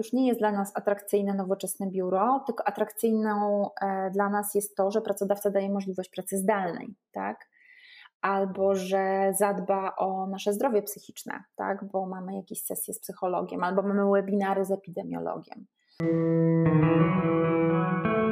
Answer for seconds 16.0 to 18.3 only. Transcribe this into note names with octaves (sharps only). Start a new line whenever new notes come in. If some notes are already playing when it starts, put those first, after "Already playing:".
Already playing: E3
D#3
E3
F#3
E3
E3
F#3
A3